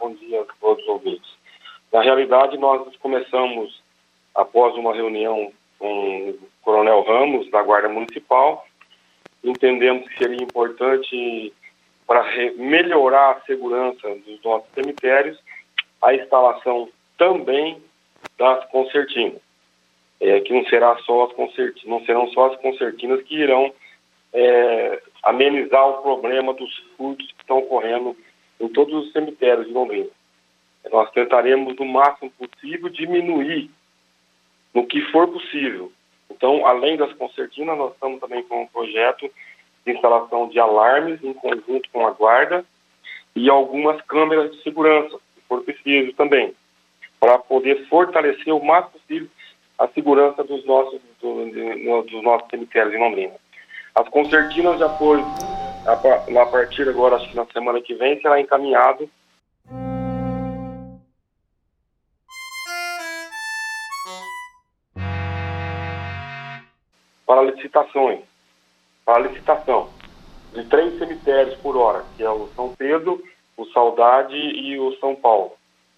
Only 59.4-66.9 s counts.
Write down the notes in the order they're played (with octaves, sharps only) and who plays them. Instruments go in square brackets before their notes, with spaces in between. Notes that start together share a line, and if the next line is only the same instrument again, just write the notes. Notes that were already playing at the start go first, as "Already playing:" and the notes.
[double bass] B1 C4
[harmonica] C6
C6
F4
E4
A5
C#6
F#3
B5
[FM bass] F#2 [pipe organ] C#3 A#3 F#4 [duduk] E3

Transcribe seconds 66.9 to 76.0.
para licitações para licitação de três cemitérios por hora, que é o São Pedro, o Saudade e o São Paulo.